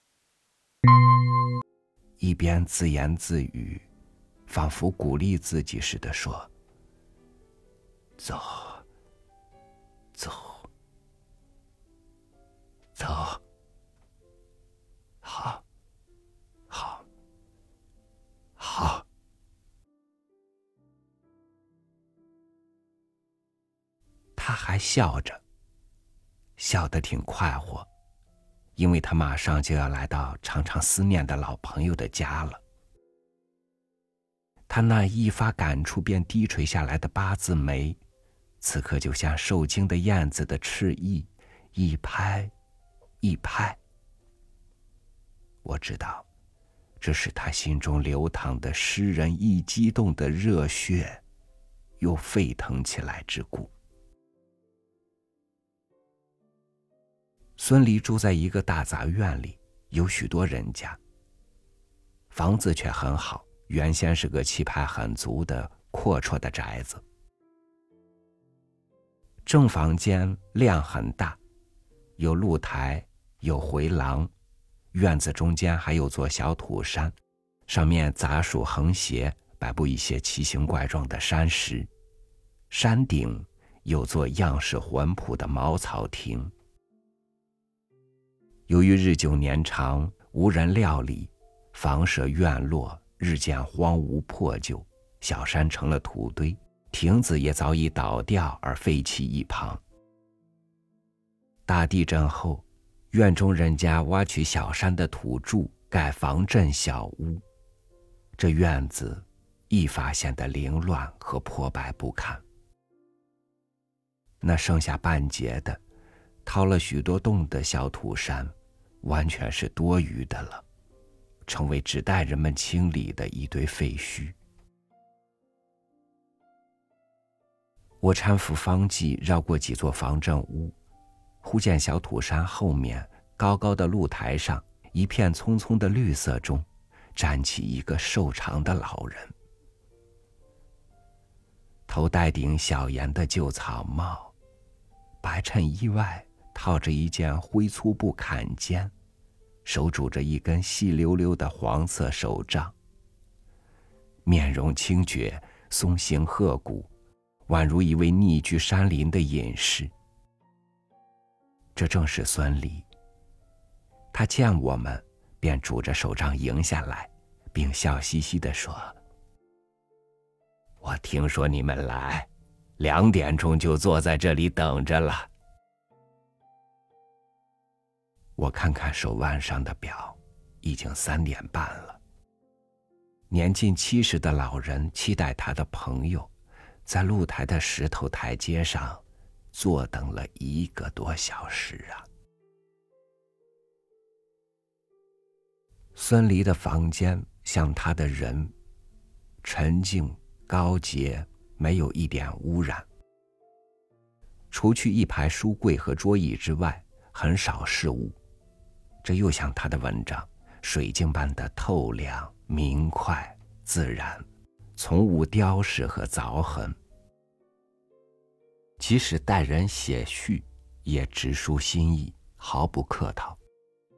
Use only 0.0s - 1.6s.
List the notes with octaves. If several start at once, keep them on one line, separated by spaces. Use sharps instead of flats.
B2 C6